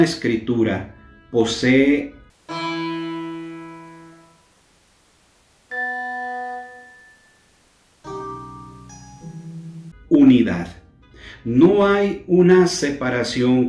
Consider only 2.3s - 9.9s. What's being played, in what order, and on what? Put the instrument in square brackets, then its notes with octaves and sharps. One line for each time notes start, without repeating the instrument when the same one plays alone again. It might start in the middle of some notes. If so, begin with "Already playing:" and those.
[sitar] E3 E4
[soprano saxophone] B3 [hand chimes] A6
[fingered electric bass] B1 C#3 [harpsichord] D#4 G4
[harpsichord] G#5
[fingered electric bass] D#3 E3 G3